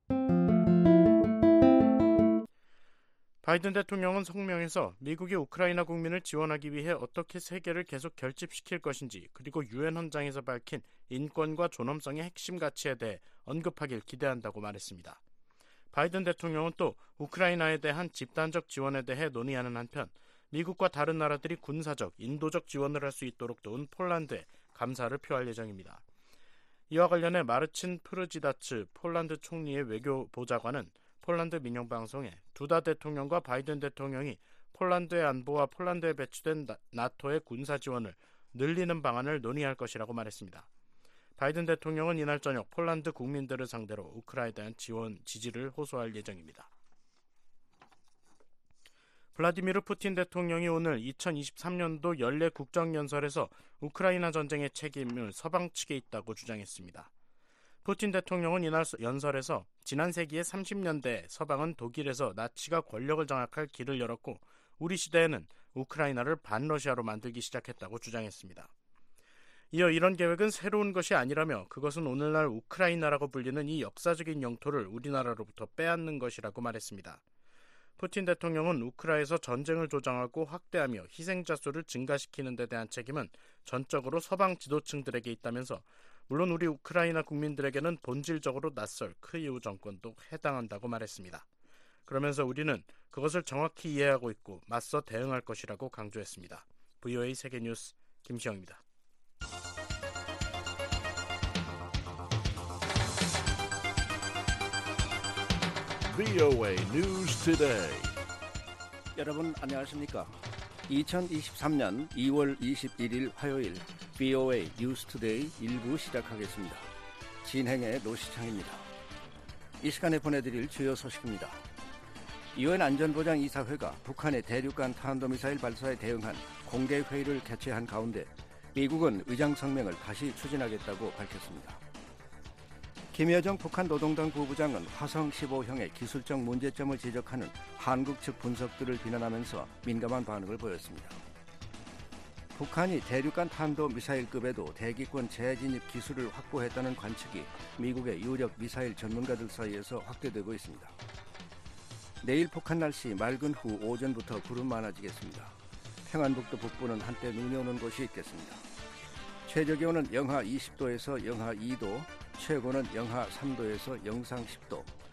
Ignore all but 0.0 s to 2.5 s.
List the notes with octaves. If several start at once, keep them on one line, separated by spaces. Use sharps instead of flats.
C4
F3
A3
F3
E4
A3
A3
E4
C4
A3
E4
A3